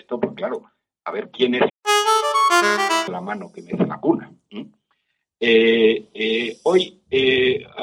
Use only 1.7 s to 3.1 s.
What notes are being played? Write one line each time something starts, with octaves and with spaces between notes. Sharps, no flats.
G#4
A4
D5
C#6
F4
G#3
G4
E4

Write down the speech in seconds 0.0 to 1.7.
esto, pues claro, a ver quién es